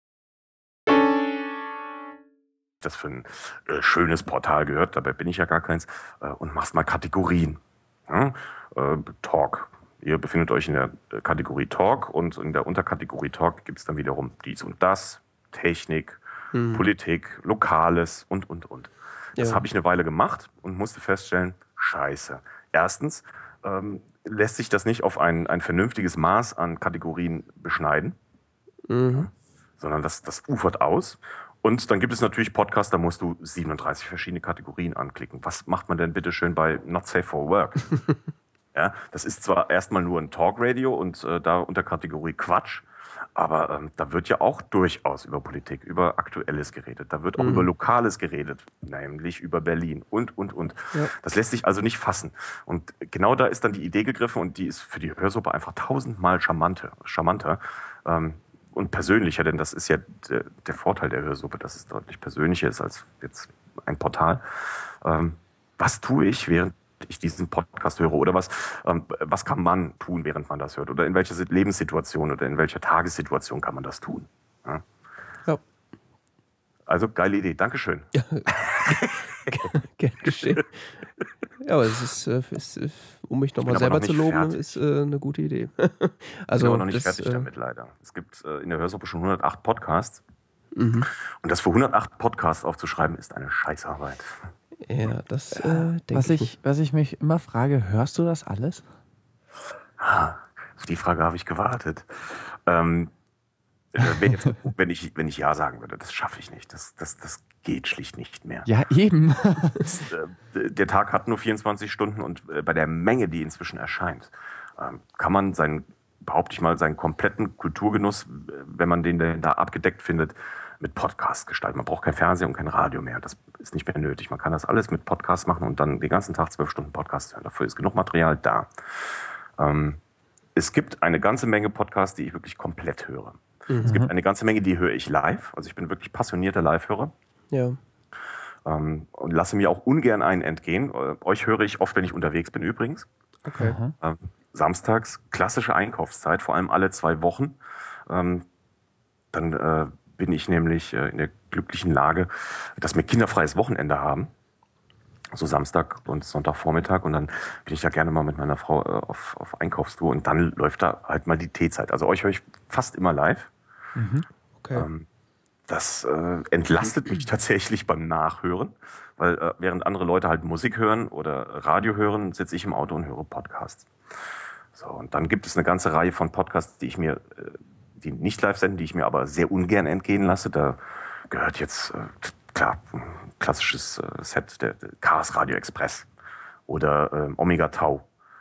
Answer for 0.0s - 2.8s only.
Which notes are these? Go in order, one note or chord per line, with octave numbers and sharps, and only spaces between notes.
C#4 D4 A4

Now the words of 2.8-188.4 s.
das für ein äh, schönes Portal gehört. Dabei bin ich ja gar keins äh, und machst mal Kategorien. Ja? Äh, Talk, Ihr befindet euch in der Kategorie Talk und in der Unterkategorie Talk gibt es dann wiederum dies und das, Technik, mhm. Politik, Lokales und, und, und. Das ja. habe ich eine Weile gemacht und musste feststellen, scheiße. Erstens ähm, lässt sich das nicht auf ein, ein vernünftiges Maß an Kategorien beschneiden, mhm. sondern das, das ufert aus. Und dann gibt es natürlich Podcasts, da musst du 37 verschiedene Kategorien anklicken. Was macht man denn bitte schön bei Not Safe for Work? Ja, das ist zwar erstmal nur ein Talkradio und äh, da unter Kategorie Quatsch, aber ähm, da wird ja auch durchaus über Politik, über Aktuelles geredet. Da wird auch mhm. über Lokales geredet, nämlich über Berlin und, und, und. Ja. Das lässt sich also nicht fassen. Und genau da ist dann die Idee gegriffen und die ist für die Hörsuppe einfach tausendmal charmanter, charmanter ähm, und persönlicher, denn das ist ja der, der Vorteil der Hörsuppe, dass es deutlich persönlicher ist als jetzt ein Portal. Ähm, was tue ich, während ich diesen Podcast höre oder was, ähm, was kann man tun, während man das hört oder in welcher Lebenssituation oder in welcher Tagessituation kann man das tun. Ja. ja. Also geile Idee, Dankeschön. Ja. Gern geschehen. Ja, aber es ist, äh, ist äh, um mich nochmal selber noch zu loben, fertig. ist äh, eine gute Idee. also, ich bin aber noch nicht das, fertig damit, leider. Es gibt in der Hörsuppe schon 108 Podcasts. Mhm. Und das für 108 Podcasts aufzuschreiben, ist eine Scheißarbeit. Ja, das äh, denke was ich. was ich mich immer frage, hörst du das alles? auf die Frage habe ich gewartet. Ähm, äh, wenn, jetzt, wenn, ich, wenn ich Ja sagen würde, das schaffe ich nicht. Das, das, das geht schlicht nicht mehr. Ja, eben. das, äh, der Tag hat nur 24 Stunden und äh, bei der Menge, die inzwischen erscheint, ähm, kann man seinen, behaupte ich mal, seinen kompletten Kulturgenuss, wenn man den da abgedeckt findet, mit Podcast gestalten. Man braucht kein Fernsehen und kein Radio mehr. Das ist nicht mehr nötig. Man kann das alles mit Podcast machen und dann den ganzen Tag zwölf Stunden Podcast hören. Dafür ist genug Material da. Ähm, es gibt eine ganze Menge Podcasts, die ich wirklich komplett höre. Mhm. Es gibt eine ganze Menge, die höre ich live. Also ich bin wirklich passionierter Live-Hörer. Ja. Ähm, und lasse mir auch ungern einen entgehen. Äh, euch höre ich oft, wenn ich unterwegs bin übrigens. Okay. Ähm, samstags, klassische Einkaufszeit, vor allem alle zwei Wochen. Ähm, dann äh, bin ich nämlich äh, in der glücklichen Lage, dass wir kinderfreies Wochenende haben. So Samstag und Sonntagvormittag und dann bin ich da gerne mal mit meiner Frau äh, auf, auf Einkaufstour und dann läuft da halt mal die Teezeit. Also euch höre ich fast immer live. Mhm. Okay. Ähm, das äh, entlastet mich tatsächlich beim Nachhören, weil äh, während andere Leute halt Musik hören oder Radio hören, sitze ich im Auto und höre Podcasts. So, und dann gibt es eine ganze Reihe von Podcasts, die ich mir äh, die nicht live senden, die ich mir aber sehr ungern entgehen lasse. Da gehört jetzt, äh, klar, ein klassisches äh, Set der, der Chaos Radio Express oder ähm, Omega Tau